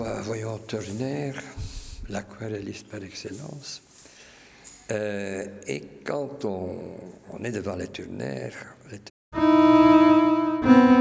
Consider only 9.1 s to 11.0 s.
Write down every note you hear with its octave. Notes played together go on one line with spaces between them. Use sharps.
D#4 E4
B3 C4